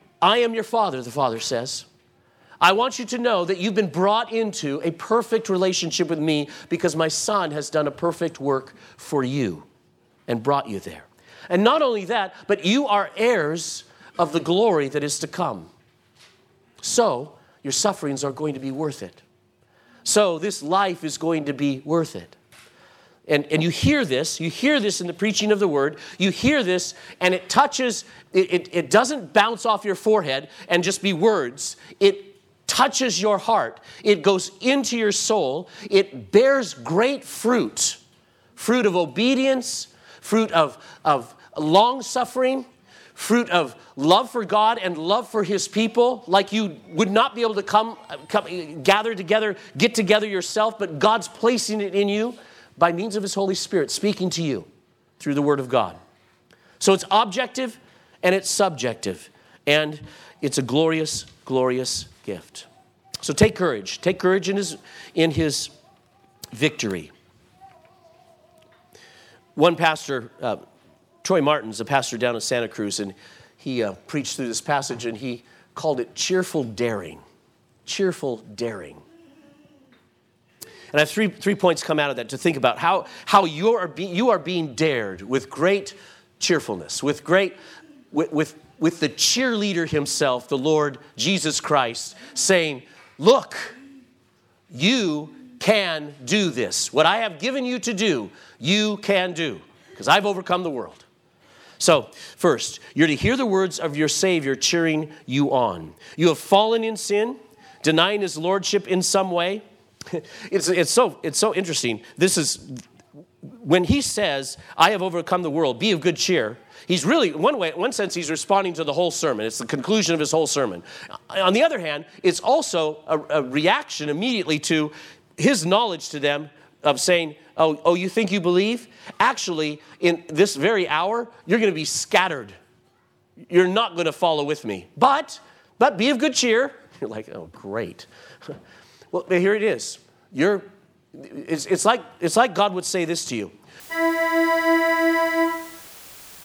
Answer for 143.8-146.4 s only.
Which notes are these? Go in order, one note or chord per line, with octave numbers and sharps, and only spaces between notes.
E4 B5